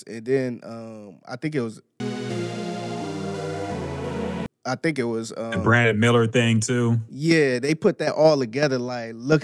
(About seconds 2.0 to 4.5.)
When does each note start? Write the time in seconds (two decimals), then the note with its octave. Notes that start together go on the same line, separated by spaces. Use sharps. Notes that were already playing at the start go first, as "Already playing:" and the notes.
Already playing: B2 G#3 F#5
2.29 A#2 F3 G#3 F5
2.99 G2 D#3 G3
3.34 B4
3.69 E2 C#3 F#3 A3
4.04 A#4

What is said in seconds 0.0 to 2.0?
and then um, I think it was